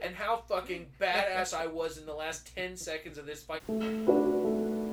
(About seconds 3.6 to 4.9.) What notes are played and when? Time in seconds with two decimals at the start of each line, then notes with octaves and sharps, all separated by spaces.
3.69 A3
4.07 D4 F#4 B4
4.45 A3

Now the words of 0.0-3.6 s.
and how fucking badass I was in the last ten seconds of this fight.